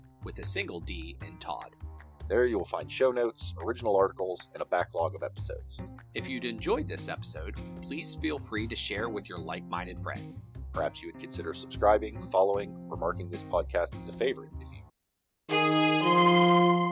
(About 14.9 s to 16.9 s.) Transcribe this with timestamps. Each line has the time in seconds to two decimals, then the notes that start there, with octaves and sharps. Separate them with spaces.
15.50 D#3 G#4
16.03 F3 C6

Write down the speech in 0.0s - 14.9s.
with a single D in Todd. There you will find show notes, original articles, and a backlog of episodes. If you'd enjoyed this episode, please feel free to share with your like minded friends. Perhaps you would consider subscribing, following, or marking this podcast as a favorite if you've